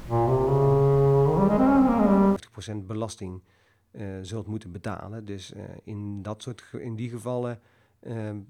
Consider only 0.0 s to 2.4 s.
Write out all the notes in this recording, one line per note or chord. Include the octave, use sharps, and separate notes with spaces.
A#2
C3
C#3
D#3
G3
G#3
C4
C#4
C4
A#3
G#3
G3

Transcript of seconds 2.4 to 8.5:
belasting zult moeten betalen. Dus in, dat soort, in die gevallen